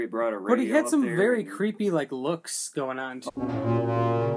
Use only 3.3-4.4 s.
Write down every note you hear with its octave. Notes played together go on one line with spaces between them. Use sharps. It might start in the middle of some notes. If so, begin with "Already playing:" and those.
B2 C#4
A#2
A2
A#2
F#4
A#2
A#3
C#3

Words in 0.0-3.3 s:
He brought a radio. But he had some very and- creepy like looks going on oh, too.